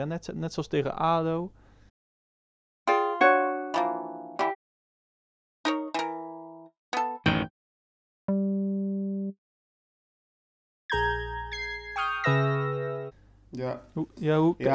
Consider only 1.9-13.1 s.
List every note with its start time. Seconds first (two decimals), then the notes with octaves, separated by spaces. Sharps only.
2.87 F4 G#4 D5 G5
3.21 D4 F#4 C#5
3.74 E3 F3 A#3
4.39 D3 E3 G4
5.65 D#4 A#4 C#5
5.94 E3 A#4
6.93 B3 A4
7.26 A1 F#2 D#3 G5
8.28 G3
10.90 A#1 G#4 A#5 G6 G#6
11.52 G#6 C7
11.96 G5 C#6 D#6 F6 G6
12.24 C#3 G#4 B4 E5 E6 A#6